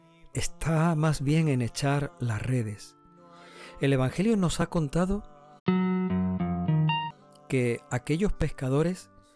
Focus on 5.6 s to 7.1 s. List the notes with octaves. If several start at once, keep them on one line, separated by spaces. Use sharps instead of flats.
F#3
F#2
F2
D#3
A#5